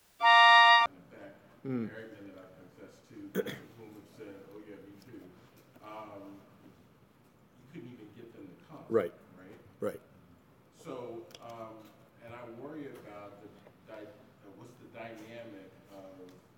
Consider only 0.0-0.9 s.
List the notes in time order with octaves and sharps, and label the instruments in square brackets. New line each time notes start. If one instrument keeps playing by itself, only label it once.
[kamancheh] F5 D6 [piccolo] A#5